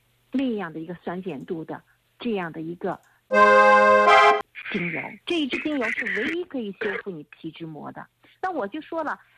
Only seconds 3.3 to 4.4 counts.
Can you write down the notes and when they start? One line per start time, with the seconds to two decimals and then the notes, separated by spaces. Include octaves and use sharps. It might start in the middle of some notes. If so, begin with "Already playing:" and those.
3.33 G#3 C5
4.07 G#4 E5 F5 G5 C6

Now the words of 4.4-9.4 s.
精油。这一支精油是唯一可以修复你皮脂膜的。那我就说了，